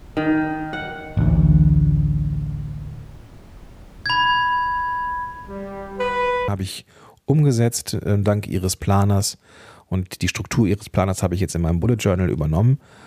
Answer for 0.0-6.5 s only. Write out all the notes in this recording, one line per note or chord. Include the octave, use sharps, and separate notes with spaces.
D#3
F#5
A1 D2
B5 G#6
G3
B4